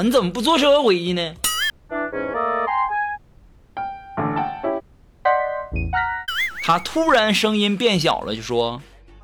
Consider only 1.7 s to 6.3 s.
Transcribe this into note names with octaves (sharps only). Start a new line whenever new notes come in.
E3 D4
E2 G#2 C#4
A3 A#3 A4 D5 D#5
G5 G#5 A#5 C6
G#5
G5 F6
A1 D3
F#5 G5 A5
C#4 E4 G4
D5 D#5 F#5 C6 G6 B6
A1 E2 D#7
F#5 A#5 F6 F#6 A#6 B6